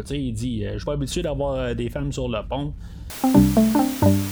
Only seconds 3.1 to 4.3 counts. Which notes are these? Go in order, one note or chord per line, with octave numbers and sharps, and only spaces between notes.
C4
C2 C3 G3 D4
A3
D4
C4
G2 G3 D4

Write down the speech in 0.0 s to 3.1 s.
Tu sais, il dit Je suis pas habitué d'avoir des femmes sur le pont